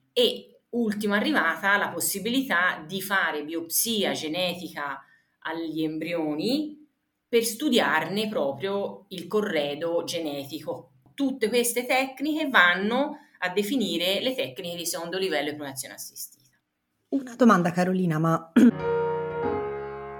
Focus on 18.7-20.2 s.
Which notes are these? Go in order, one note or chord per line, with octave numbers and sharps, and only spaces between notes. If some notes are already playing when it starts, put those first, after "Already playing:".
Already playing: F#2 D#3 F#3
A#4
A#4
C#2 C#3 G#3 G#4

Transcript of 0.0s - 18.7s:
e ultima arrivata la possibilità di fare biopsia genetica agli embrioni per studiarne proprio il corredo genetico. Tutte queste tecniche vanno a definire le tecniche di secondo livello di protezione assistita. Una domanda Carolina, ma